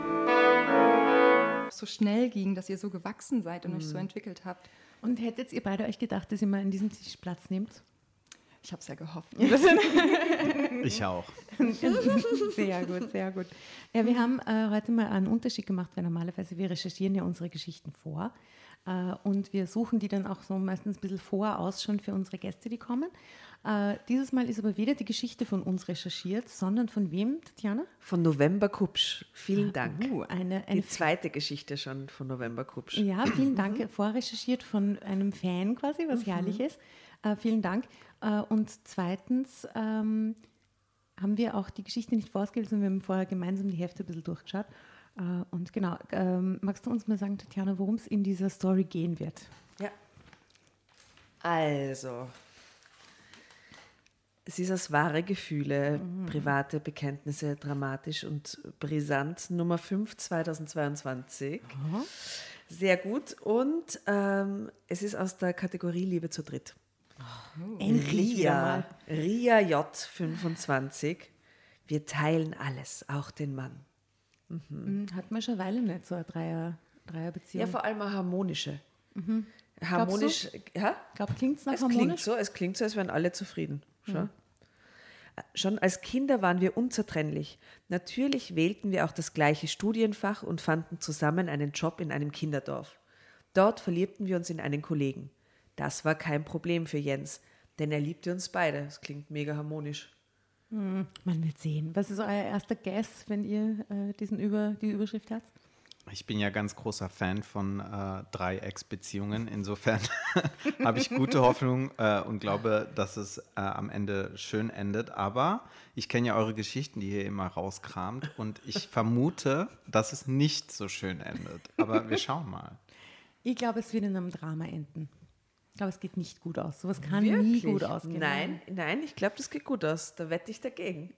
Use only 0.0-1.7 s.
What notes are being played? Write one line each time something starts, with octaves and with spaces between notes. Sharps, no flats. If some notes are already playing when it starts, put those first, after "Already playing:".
Already playing: E3 A3 D4
B3
E3 A3 A#3 C#4
B3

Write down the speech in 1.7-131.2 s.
so schnell ging, dass ihr so gewachsen seid und euch so entwickelt habt. Und hättet ihr beide euch gedacht, dass ihr mal an diesem Tisch Platz nehmt? Ich habe es ja gehofft. Ich auch. Sehr gut, sehr gut. Ja, wir haben äh, heute mal einen Unterschied gemacht, weil normalerweise wir recherchieren ja unsere Geschichten vor äh, und wir suchen die dann auch so meistens ein bisschen vor aus schon für unsere Gäste, die kommen. Äh, dieses Mal ist aber weder die Geschichte von uns recherchiert, sondern von wem, Tatjana? Von November Kupsch. Vielen Dank. Uh, eine, eine Die zweite Geschichte schon von November Kupsch. Ja, vielen Dank. Vorrecherchiert von einem Fan quasi, was herrlich ist. Äh, vielen Dank. Äh, und zweitens ähm, haben wir auch die Geschichte nicht vorausgewählt, sondern wir haben vorher gemeinsam die Hefte ein bisschen durchgeschaut. Äh, und genau, ähm, magst du uns mal sagen, Tatjana, worum es in dieser Story gehen wird? Ja. Also, es ist aus wahre Gefühle, private Bekenntnisse, dramatisch und brisant, Nummer 5 2022. Sehr gut. Und ähm, es ist aus der Kategorie Liebe zu dritt. Endlich wieder Ria. Ria J 25. Wir teilen alles, auch den Mann. Hm, Hat man schon eine Weile nicht so eine Dreier, Dreierbeziehung. Ja, vor allem eine harmonische. Harmonisch, ja? ich glaube, klingt es nach Es klingt harmonisch. so, es klingt so, als wären alle zufrieden. Schon. Schon als Kinder waren wir unzertrennlich. Natürlich wählten wir auch das gleiche Studienfach und fanden zusammen einen Job in einem Kinderdorf. Dort verliebten wir uns in einen Kollegen. Das war kein Problem für Jens, denn er liebte uns beide. Das klingt mega harmonisch. Hm, man wird sehen. Was ist euer erster Guess, wenn ihr äh, diesen Über, die Überschrift habt? Ich bin ja ganz großer Fan von äh, Dreiecksbeziehungen. Insofern habe ich gute Hoffnung äh, und glaube, dass es äh, am Ende schön endet. Aber ich kenne ja eure Geschichten, die ihr immer rauskramt. Und ich vermute, dass es nicht so schön endet. Aber wir schauen mal. Ich glaube, es wird in einem Drama enden. Ich glaube, es geht nicht gut aus. Sowas kann Wirklich? nie gut ausgehen. Nein, nein, ich glaube, das geht gut aus. Da wette ich dagegen.